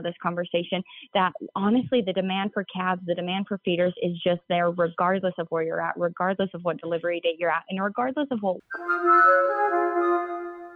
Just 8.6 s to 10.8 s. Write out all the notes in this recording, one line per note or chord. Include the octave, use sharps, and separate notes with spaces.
F6 G6
F4
D#6 F6
F4
E6 F#6
C#5
G#4
F4
F4
D#6